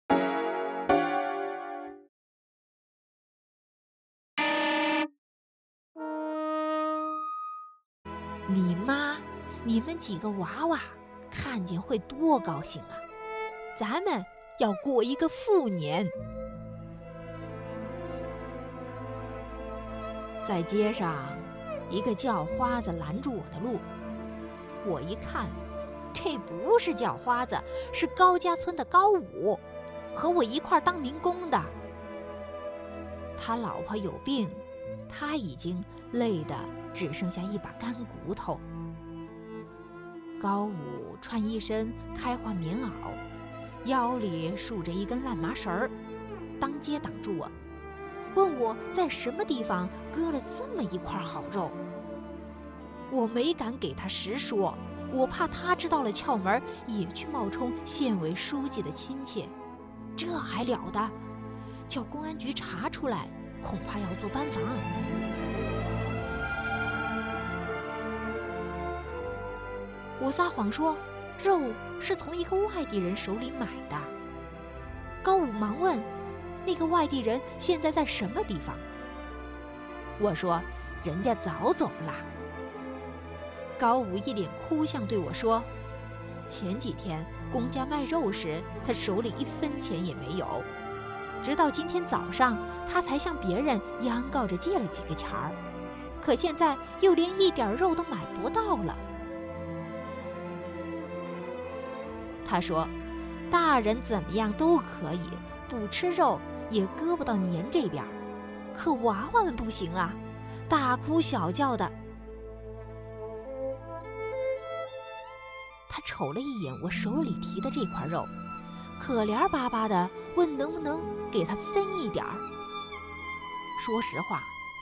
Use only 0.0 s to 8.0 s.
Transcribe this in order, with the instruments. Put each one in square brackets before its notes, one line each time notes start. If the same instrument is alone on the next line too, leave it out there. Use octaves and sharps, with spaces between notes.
[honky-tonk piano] F#3 A#3 C#4 E4 G#4 A#4
D4 F4 G4 C#5 F#5 G5
[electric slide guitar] D4 D#4 D5
[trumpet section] A3 A#4 [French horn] D#4
[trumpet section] D#6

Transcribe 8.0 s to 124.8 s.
你妈、你们几个娃娃看见会多高兴啊！咱们要过一个富年。在街上，一个叫花子拦住我的路，我一看。这不是叫花子，是高家村的高武，和我一块当民工的。他老婆有病，他已经累得只剩下一把干骨头。高武穿一身开花棉袄，腰里竖着一根烂麻绳儿，当街挡住我，问我在什么地方割了这么一块好肉。我没敢给他实说。我怕他知道了窍门，也去冒充县委书记的亲戚，这还了得？叫公安局查出来，恐怕要做班房。我撒谎说，肉是从一个外地人手里买的。高武忙问：“那个外地人现在在什么地方？”我说：“人家早走了。”高武一脸哭相对我说：“前几天公家卖肉时，他手里一分钱也没有，直到今天早上，他才向别人央告着借了几个钱儿。可现在又连一点肉都买不到了。他说：“大人怎么样都可以，不吃肉也割不到您这边，可娃娃们不行啊，大哭小叫的。”他瞅了一眼我手里提的这块肉，可怜巴巴的问：“能不能给他分一点儿？”说实话，